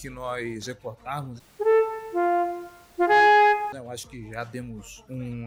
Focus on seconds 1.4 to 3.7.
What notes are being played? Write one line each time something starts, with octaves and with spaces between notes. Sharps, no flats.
G#4
A4
F4
F4
G#4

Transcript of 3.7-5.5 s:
né? Eu acho que já demos um